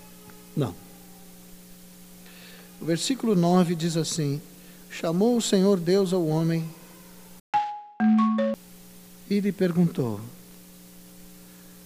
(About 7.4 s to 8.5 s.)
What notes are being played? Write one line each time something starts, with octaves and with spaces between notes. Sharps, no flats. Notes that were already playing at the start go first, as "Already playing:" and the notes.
G#5
A3
C#6
C#5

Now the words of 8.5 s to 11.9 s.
e lhe perguntou: